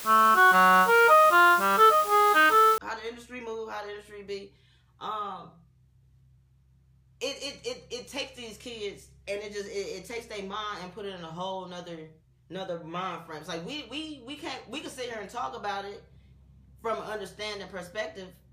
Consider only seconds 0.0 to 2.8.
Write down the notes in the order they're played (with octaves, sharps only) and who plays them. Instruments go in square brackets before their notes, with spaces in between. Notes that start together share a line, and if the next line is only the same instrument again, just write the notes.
[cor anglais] A3
F#4
F#3
A#4
D#5
F4
G3
A4
D#5
G#4
D#4
A4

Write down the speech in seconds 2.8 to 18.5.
How the industry move, how the industry be. Um, it it it, it takes these kids and it just it, it takes their mind and put it in a whole another another mind frame. It's like we we we can't we can sit here and talk about it from an understanding perspective,